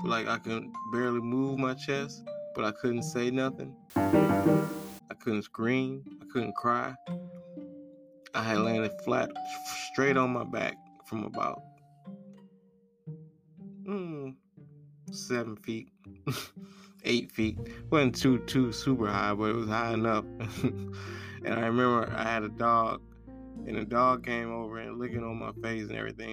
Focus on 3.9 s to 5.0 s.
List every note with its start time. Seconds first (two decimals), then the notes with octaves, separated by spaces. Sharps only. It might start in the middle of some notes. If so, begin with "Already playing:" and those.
3.96 G2
4.13 D#3 G3
4.29 G2
4.45 D#3 G3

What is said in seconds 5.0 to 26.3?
I couldn't scream. I couldn't cry. I had landed flat, straight on my back from about mm, seven feet, eight feet. wasn't too too super high, but it was high enough. and I remember I had a dog, and the dog came over and licking on my face and everything.